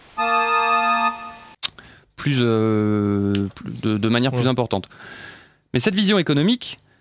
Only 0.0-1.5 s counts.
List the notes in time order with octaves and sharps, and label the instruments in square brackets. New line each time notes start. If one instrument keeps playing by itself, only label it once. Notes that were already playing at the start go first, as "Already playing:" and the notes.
[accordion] A#3 A5 D#6